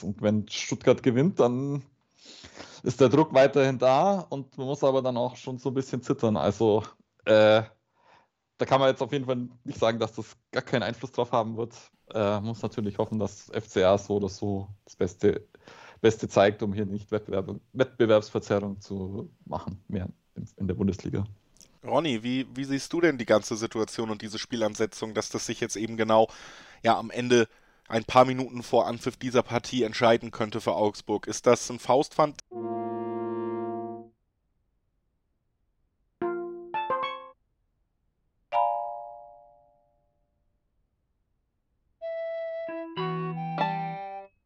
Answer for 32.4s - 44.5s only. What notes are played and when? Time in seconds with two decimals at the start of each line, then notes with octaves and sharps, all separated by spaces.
32.54 A2 A#3 F4
36.22 F4
36.74 A5
36.90 C5
37.03 C#6
38.52 D5 F5 G#5 A#5 B5
42.02 E5
42.68 E4
42.97 E3 B3 F#4 B5
43.36 G5
43.58 G3 A5